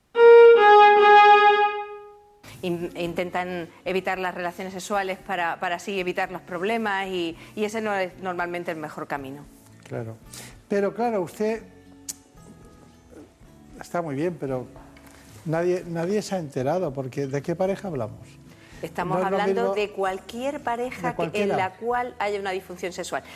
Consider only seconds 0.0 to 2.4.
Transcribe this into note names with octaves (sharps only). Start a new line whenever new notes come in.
A#4
G#4
G#4